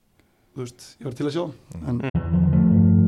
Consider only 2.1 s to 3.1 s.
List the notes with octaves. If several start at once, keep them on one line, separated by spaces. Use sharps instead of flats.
E2 E3
D3 F3
D3
F3 A3
G2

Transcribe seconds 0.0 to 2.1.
þú veist, ég var til að sjá hann en, Mm.